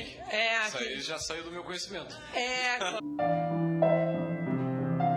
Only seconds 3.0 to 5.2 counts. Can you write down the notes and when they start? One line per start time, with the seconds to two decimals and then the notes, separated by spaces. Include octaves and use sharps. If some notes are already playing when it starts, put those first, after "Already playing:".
Already playing: D2
3.19 E2 D5 F5
3.50 E3
3.82 E3 C5 E5
4.14 F2
4.46 C3
4.78 E2
5.00 F5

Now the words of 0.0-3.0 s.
Cake. É, Isso aí aquele- já saiu do meu conhecimento. é,